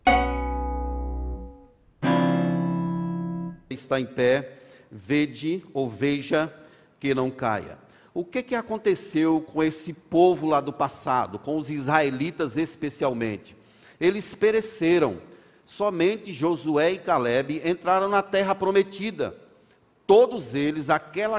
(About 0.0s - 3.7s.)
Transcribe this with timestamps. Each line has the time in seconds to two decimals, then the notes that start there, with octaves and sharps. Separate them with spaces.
0.07 B1 B3 C#4 F#5
2.03 C#3 F3 C4 D4 E4 F4